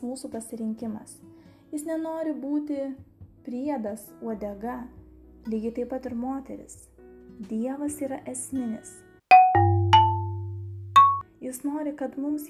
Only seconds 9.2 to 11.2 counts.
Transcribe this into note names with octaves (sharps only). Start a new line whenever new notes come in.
F#5
G2
A5
C#6